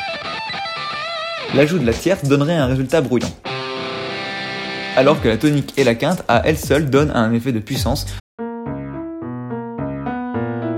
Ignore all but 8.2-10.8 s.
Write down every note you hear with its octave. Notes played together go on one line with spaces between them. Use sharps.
A#3
C#2
E4
B2
A#3
C#2
B3
A#2
E4